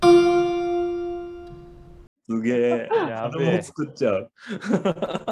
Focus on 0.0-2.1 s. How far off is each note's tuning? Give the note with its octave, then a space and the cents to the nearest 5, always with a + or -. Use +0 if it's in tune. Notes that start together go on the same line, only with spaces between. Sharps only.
F4 -5 F5 +0 D6 +0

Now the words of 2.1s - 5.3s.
すげえ。やべえ作っちゃう。